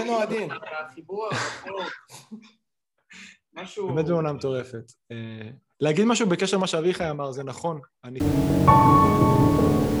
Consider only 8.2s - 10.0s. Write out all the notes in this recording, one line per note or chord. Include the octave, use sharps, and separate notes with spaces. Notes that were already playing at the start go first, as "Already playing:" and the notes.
Already playing: F#1 D3
F#2
F#1
E1 A5 C#6
D3
G#3
E1
D3
D2